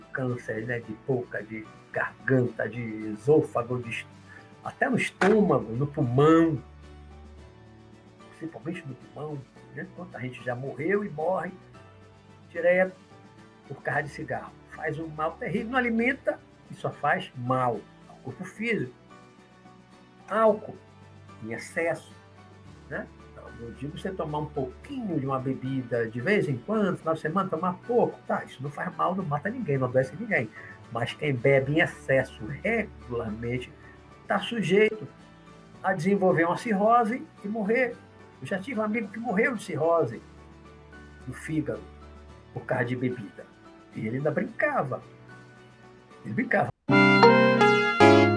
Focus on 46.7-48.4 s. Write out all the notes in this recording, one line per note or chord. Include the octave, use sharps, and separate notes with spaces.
C3 G3 D4 F5
A#3 A#4 C5
G#4 F5
G#2 C#4 E4 F4 G#4 D7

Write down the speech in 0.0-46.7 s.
câncer né, de boca, de garganta, de esôfago, de, até no estômago, no pulmão, principalmente no pulmão. Né? Quanta gente já morreu e morre direto por causa de cigarro. Faz um mal terrível, não alimenta e só faz mal ao corpo físico álcool em excesso, né? Então, eu digo você tomar um pouquinho de uma bebida de vez em quando, de semana, tomar pouco, tá? Isso não faz mal, não mata ninguém, não adoece ninguém. Mas quem bebe em excesso regularmente está sujeito a desenvolver uma cirrose e morrer. Eu já tive um amigo que morreu de cirrose do fígado por causa de bebida. E ele ainda brincava. Ele brincava,